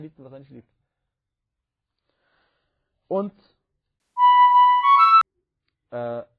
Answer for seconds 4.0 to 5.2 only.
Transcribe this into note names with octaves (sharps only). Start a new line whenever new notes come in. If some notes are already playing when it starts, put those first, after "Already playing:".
B5
B5
C#6
E6